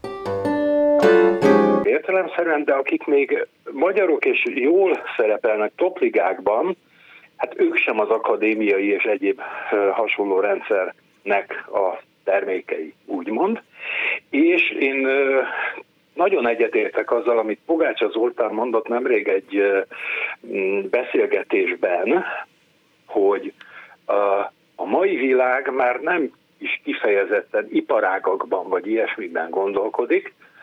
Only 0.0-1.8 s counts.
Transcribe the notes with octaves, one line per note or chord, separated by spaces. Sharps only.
G4
G2
D4
F#3 G3 F4 F#4 A4 F5
F3 F#3 G#3 C#4 D#4 G4